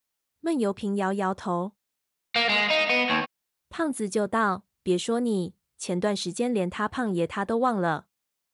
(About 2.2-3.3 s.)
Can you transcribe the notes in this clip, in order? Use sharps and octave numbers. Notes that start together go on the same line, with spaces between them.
A#3
G#3
D#4
B3
D#2